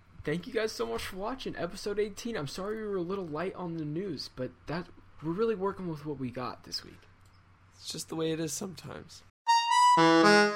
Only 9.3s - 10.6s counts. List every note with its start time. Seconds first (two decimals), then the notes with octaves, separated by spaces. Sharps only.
9.48 A#5
9.70 B5
9.97 E3
10.23 G#3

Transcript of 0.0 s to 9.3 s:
thank you guys so much for watching episode 18. I'm sorry we were a little light on the news, but that we're really working with what we got this week. It's just the way it is sometimes.